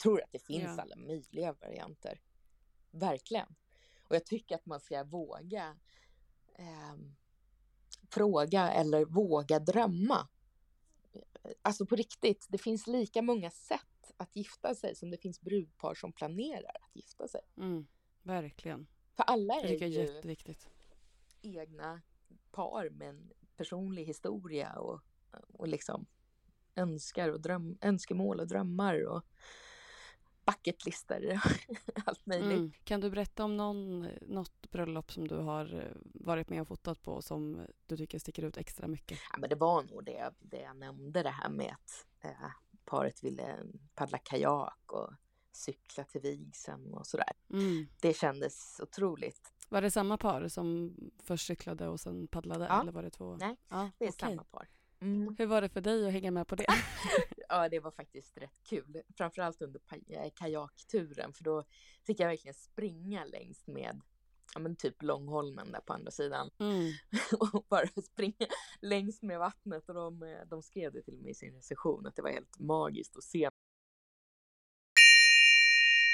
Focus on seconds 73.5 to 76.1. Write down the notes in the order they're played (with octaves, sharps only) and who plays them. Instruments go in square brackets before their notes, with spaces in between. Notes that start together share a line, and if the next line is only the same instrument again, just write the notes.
[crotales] A#6 D7 D#7 F7